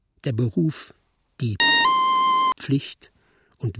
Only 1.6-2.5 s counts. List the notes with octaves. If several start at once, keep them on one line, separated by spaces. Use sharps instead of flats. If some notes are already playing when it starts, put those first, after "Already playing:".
Already playing: A#5
C6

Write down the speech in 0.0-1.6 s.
der Beruf, die